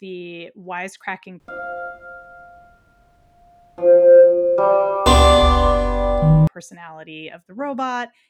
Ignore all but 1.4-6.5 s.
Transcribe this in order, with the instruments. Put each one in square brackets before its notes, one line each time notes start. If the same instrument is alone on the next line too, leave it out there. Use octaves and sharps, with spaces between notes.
[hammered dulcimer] F5
F3
[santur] G3
[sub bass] C#2 [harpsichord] B3 D4 [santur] G4 C6 D6
[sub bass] F#1
D#3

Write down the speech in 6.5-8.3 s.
personality of the robot